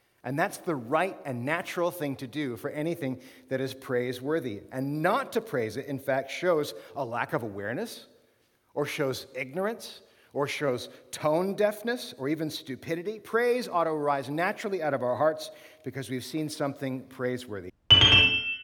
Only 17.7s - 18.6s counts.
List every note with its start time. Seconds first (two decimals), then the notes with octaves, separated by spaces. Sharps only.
17.91 F#7
18.01 G7
18.12 E7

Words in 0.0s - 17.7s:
And that's the right and natural thing to do for anything that is praiseworthy. And not to praise it, in fact, shows a lack of awareness, or shows ignorance, or shows tone deafness, or even stupidity. Praise ought to arise naturally out of our hearts because we've seen something praiseworthy.